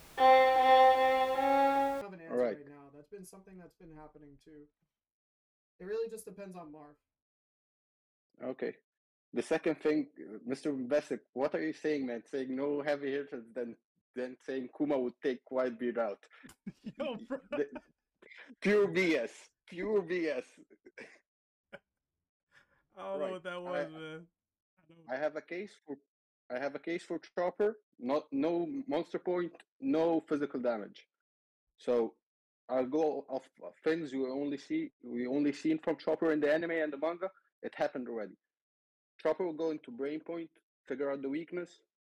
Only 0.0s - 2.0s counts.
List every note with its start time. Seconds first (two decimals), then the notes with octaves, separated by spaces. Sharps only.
0.18 C4
0.59 C4
0.98 C4
1.37 C#4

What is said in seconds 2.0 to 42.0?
have an answer Alright. right now. That's been something that's been happening too. It really just depends on Marv. Okay. The second thing, Mr. Besic, what are you saying, man? Saying no heavy hitters, then then saying Kuma would take Whitebeard out. Yo, bro. Pure BS. Pure BS. I don't know what that I- was, man. I have a case for I have a case for Chopper. Not no monster point, no physical damage. So I'll go off of things we only see we only seen from Chopper in the anime and the manga. It happened already. Chopper will go into Brain Point, figure out the weakness,